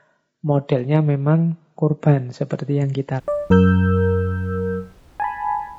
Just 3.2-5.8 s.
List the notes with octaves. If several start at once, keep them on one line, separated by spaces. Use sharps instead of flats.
D5
F#2 A#4 E6 G6
G#5 A5 B5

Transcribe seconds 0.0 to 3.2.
modelnya memang kurban seperti yang kita